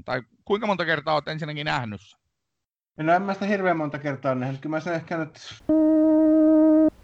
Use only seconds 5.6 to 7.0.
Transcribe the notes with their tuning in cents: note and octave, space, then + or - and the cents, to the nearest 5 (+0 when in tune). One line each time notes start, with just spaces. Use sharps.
D#4 +5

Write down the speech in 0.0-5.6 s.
Tai kuinka monta kertaa olet ensinnäkin nähnyt sen? No en mä sitä hirveän monta kertaa nähnyt. Kyllä mä sen ehkä nyt,